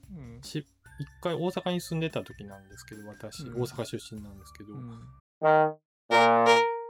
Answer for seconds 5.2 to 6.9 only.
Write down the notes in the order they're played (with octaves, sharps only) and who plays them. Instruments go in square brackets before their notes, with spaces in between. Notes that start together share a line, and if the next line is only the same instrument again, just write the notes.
[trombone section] D#3
[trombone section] A#2 [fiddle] A#4
[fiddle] A#4